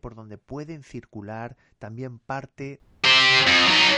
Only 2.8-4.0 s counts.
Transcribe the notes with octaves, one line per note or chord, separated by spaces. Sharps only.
G4 C5
F2
F#3 D#4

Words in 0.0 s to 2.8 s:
por donde pueden circular también parte